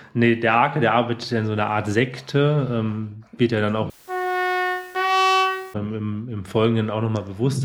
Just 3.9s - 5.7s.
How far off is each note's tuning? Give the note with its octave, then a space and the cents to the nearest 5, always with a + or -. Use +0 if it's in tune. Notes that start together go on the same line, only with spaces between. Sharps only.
F#4 -25
F#4 +40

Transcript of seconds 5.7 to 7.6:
im, im, im Folgenden auch nochmal bewusst.